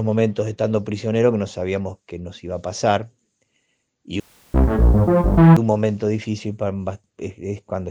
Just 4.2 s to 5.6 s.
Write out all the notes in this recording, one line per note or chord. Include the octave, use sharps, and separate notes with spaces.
C2
A2
A#1
G#2
F3
G1
E3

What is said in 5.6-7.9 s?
un momento difícil es, cuando